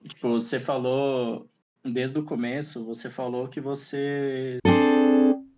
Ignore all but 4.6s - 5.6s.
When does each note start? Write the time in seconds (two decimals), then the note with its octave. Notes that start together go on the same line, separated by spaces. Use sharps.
4.65 C4 D4 G#4 A4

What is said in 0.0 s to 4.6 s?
tipo, você falou desde o começo, você falou que você